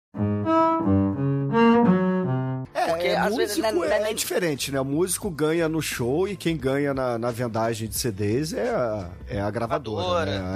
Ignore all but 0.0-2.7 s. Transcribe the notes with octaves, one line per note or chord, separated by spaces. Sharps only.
G#2
E4
G2
C#3
A#3
F#3
C3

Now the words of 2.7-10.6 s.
É, Porque é, às vezes né, é, é, diferente, né? O músico ganha no show e quem ganha na, na vendagem de CDs é a, é a gravadora, né?